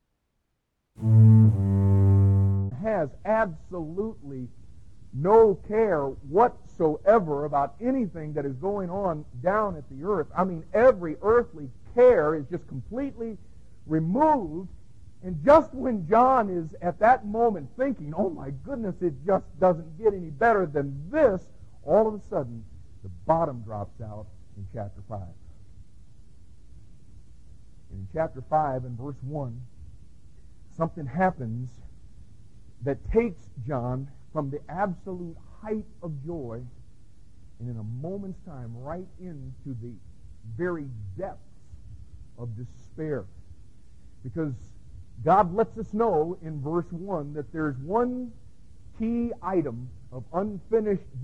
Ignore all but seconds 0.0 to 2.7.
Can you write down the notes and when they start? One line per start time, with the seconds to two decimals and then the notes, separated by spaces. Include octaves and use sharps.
1.00 A2
1.54 G2